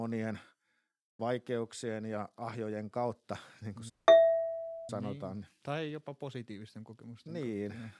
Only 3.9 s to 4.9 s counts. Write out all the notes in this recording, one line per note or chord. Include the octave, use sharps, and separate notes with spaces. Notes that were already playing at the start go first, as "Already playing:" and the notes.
E5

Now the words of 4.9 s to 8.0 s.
sanotaan. Tai jopa positiivisten kokemusten Niin.